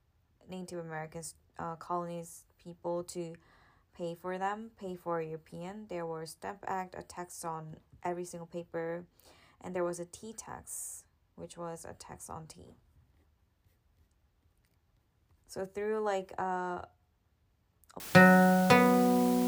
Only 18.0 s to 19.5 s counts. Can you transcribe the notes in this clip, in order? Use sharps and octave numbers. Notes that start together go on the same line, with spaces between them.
F#3
B3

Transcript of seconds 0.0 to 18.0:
Native Americans uh, colonies people to pay for them, pay for European. There were Stamp Act, a tax on every single paper, and there was a tea tax which was a tax on tea. So through like uh, a